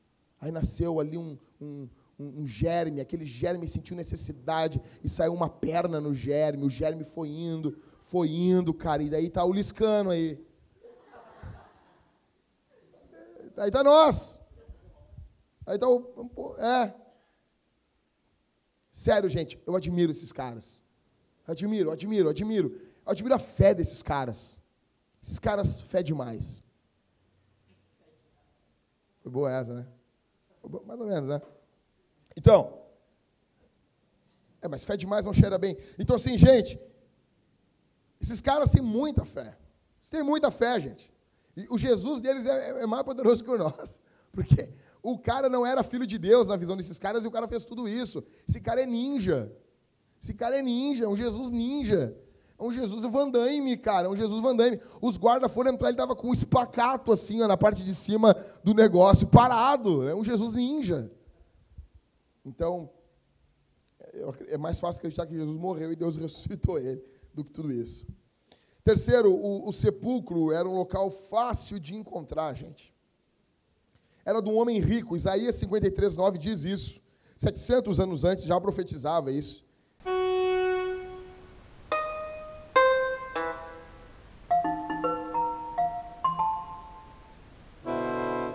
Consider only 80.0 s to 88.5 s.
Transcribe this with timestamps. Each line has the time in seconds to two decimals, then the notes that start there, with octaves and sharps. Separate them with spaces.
80.06 F#4
81.92 D#5
82.76 C5
83.36 E3
84.51 F5
84.64 D#4
84.90 D#4
85.04 B4
85.34 A#5
85.78 F5
86.24 C6
86.39 A5
87.85 B2 D3 E4 C5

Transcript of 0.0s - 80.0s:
Aí nasceu ali um, um, um, um germe, aquele germe sentiu necessidade e saiu uma perna no germe, o germe foi indo, foi indo, cara, e daí tá o liscano aí. Aí tá nós. Aí tá o. É. Sério, gente, eu admiro esses caras. Admiro, admiro, admiro. Admiro a fé desses caras. Esses caras, fé demais. Foi boa essa, né? Boa, mais ou menos, né? Então, é, mas fé demais não cheira bem. Então, assim, gente, esses caras têm muita fé. Eles têm muita fé, gente. O Jesus deles é, é mais poderoso que o nosso. Porque o cara não era filho de Deus na visão desses caras e o cara fez tudo isso. Esse cara é ninja. Esse cara é ninja, é um Jesus ninja. É um Jesus Van Damme, cara. É um Jesus Van Damme. Os guardas foram entrar, ele tava com um espacato assim, ó, na parte de cima do negócio, parado. É um Jesus ninja. Então, é mais fácil acreditar que Jesus morreu e Deus ressuscitou ele do que tudo isso. Terceiro, o, o sepulcro era um local fácil de encontrar, gente. Era de um homem rico. Isaías 53, 9 diz isso. 700 anos antes já profetizava isso.